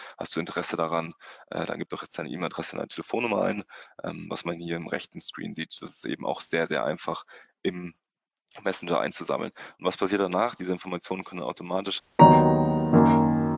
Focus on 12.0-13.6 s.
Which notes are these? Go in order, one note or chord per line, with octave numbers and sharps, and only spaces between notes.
D#2 D#3 F#3 B3 D#4 A#5
F#2 D#3 A#3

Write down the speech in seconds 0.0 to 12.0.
Hast du Interesse daran, äh, dann gib doch jetzt deine E-Mail-Adresse und deine Telefonnummer ein. Ähm, was man hier im rechten Screen sieht, das ist eben auch sehr, sehr einfach im Messenger einzusammeln. Und was passiert danach? Diese Informationen können automatisch